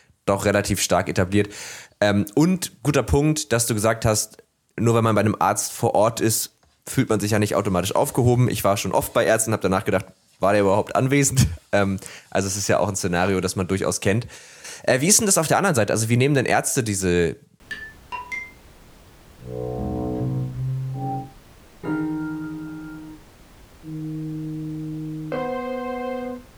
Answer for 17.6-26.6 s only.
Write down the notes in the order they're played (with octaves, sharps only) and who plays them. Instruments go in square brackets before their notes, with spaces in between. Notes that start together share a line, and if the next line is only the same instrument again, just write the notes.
[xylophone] A6
B5
C7
[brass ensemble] B1
[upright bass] D#2 G#3
A2 C3
C3
[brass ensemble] F#1 C#3 G5
[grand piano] D#3 D#4 G#4 [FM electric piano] E3 F6
[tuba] D#3
[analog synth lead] B3 [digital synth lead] C5